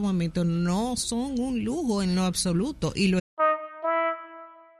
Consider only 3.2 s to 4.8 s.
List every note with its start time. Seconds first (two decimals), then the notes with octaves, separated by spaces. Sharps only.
3.39 D#4
3.84 E4